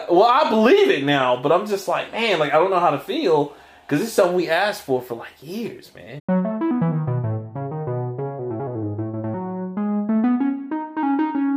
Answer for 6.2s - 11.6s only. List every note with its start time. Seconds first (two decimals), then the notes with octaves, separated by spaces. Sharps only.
6.28 F#3
6.45 A3
6.61 E4
6.71 B3
6.81 E3
6.92 D#3
7.07 B2
7.24 A2
7.55 C#3
7.71 D#3
7.87 B2
8.18 C#3
8.39 B2
8.50 A2
8.60 C#3
8.67 B2
8.75 A2
8.82 G#2
8.98 A2
9.14 A2
9.24 A2
9.34 F#3
9.77 G#3
10.09 A3
10.24 B3
10.40 C#4
10.71 D#4
10.97 D#4
11.03 C#4
11.19 D#4
11.35 C#4